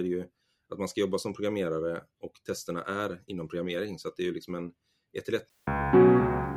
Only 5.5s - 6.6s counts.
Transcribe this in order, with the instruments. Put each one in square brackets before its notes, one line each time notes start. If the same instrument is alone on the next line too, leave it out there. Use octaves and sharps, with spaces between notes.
[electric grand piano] C#2
B2 F#3 C#4 F#4
C#2